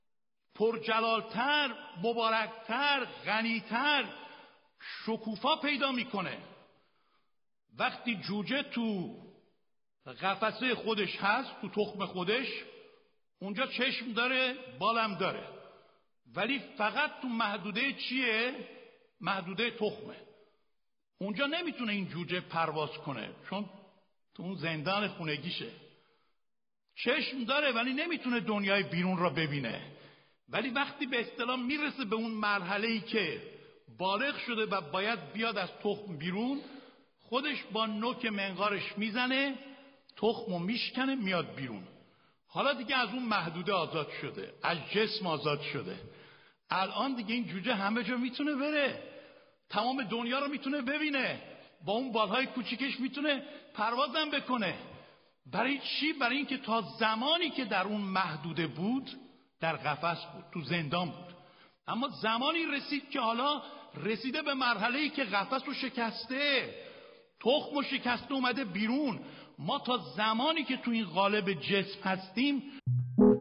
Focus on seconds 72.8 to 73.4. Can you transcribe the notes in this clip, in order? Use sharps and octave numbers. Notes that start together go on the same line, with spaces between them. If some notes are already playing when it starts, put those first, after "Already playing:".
B2
G#3 B3 G#4 B4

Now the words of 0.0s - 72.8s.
پرجلالتر مبارکتر غنیتر شکوفا پیدا می‌کنه. وقتی جوجه تو قفسه خودش هست تو تخم خودش اونجا چشم داره بالم داره. ولی فقط تو محدوده چیه؟ محدوده تخمه. اونجا نمی‌تونه این جوجه پرواز کنه چون تو اون زندان خونگیشه. چشم داره ولی نمی‌تونه دنیای بیرون را ببینه. ولی وقتی به اصطلاح می‌رسه به اون مرحله ای که بالغ شده و باید بیاد از تخم بیرون خودش با نوک منقارش می‌زنه تخم و میشکنه میاد بیرون. حالا دیگه از اون محدوده آزاد شده از جسم آزاد شده. الان دیگه این جوجه همه جا می‌تونه بره. تمام دنیا رو می‌تونه ببینه. با اون بالهای کوچیکش می‌تونه پروازم بکنه. برای چی؟ برای اینکه تا زمانی که در اون محدوده بود در قفس بود تو زندان بود. اما زمانی رسید که حالا رسیده به مرحله ای که قفس رو شکسته. تخم و شکسته اومده بیرون. ما تا زمانی که تو این قالب جسم هستیم